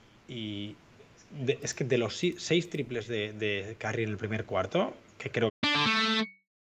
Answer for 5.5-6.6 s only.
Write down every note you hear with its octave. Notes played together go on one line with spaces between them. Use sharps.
D4
D3
A3